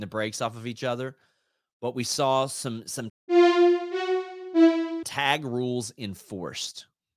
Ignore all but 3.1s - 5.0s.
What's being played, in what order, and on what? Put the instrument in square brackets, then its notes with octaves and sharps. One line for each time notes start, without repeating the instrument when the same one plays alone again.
[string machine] F4
F#4
E4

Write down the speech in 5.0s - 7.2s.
tag rules enforced.